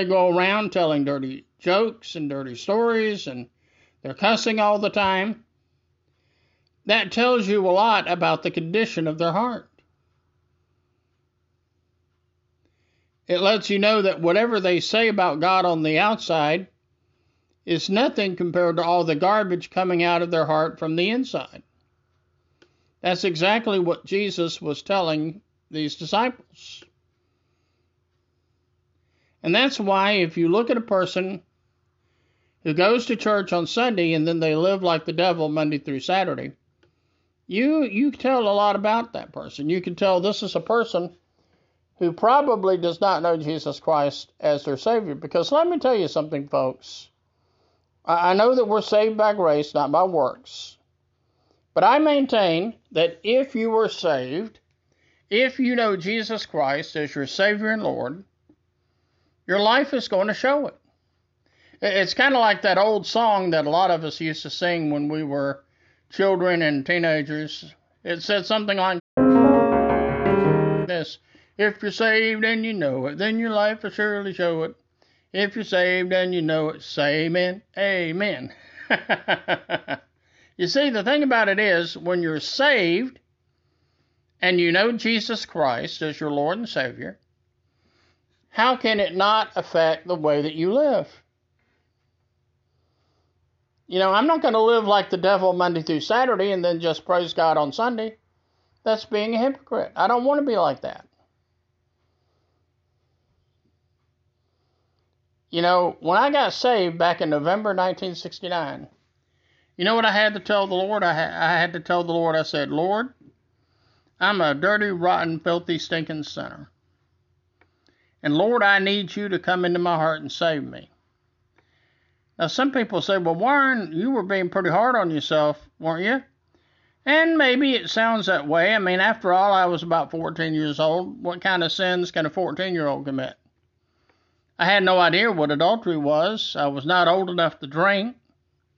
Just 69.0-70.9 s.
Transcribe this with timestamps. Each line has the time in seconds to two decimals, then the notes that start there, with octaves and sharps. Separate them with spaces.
69.17 C#3 C4
69.35 A#3
69.44 C#4
69.54 A#3
69.72 C#2
69.89 C#2
70.09 C#3
70.25 G3
70.44 D#3